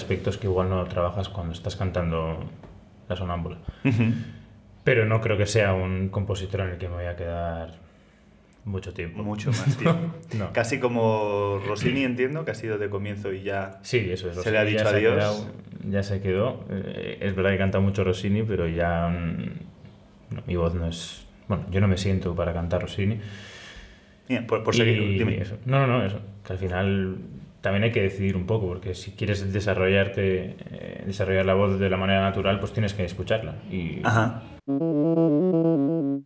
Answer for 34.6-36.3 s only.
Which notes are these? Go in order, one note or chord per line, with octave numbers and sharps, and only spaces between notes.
C#3
E3
D3
E3
E3
D3
F#3
E3
E3
C#3
E3
C#3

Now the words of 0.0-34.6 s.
aspectos que igual no trabajas cuando estás cantando la sonámbula. Pero no creo que sea un compositor en el que me voy a quedar mucho tiempo. Mucho más tiempo. No. Casi como Rossini, entiendo, que ha sido de comienzo y ya. Sí, eso es. Se le ha dicho ya adiós. quedado- ya se quedó. Eh, es verdad que canta mucho Rossini, pero ya mm, no, mi voz no es... Bueno, yo no me siento para cantar Rossini. Mira, por, por seguir, dime. eso. No, no, no, eso. Que al final también hay que decidir un poco, porque si quieres desarrollarte, eh, desarrollar la voz de la manera natural, pues tienes que escucharla. Y, Ajá.